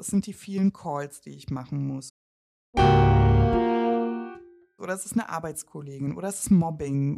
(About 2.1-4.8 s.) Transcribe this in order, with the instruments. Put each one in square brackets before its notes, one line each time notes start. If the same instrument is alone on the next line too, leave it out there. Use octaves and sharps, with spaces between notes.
[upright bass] C#2 G#2 [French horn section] A#3 [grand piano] F#4 G4 G5
[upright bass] F4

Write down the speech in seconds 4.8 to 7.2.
Oder es ist eine Arbeitskollegin. Oder es ist Mobbing.